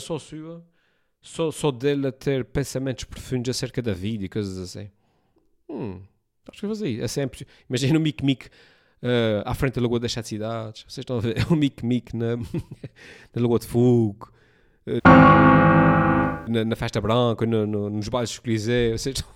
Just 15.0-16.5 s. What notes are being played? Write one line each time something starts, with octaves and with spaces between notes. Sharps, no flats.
G#1 E2 C4 C#6 F6